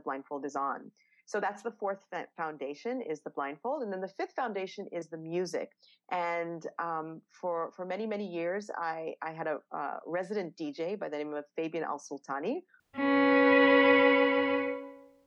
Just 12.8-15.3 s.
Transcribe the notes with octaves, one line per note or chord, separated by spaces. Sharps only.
C#4 B4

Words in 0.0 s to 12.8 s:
blindfold is on. So that's the fourth foundation is the blindfold, and then the fifth foundation is the music. And um, for for many many years, I I had a uh, resident DJ by the name of Fabian Al Sultani,